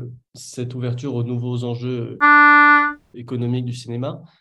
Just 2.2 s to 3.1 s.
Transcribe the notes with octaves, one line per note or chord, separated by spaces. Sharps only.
D4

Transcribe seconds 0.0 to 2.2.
cette ouverture aux nouveaux enjeux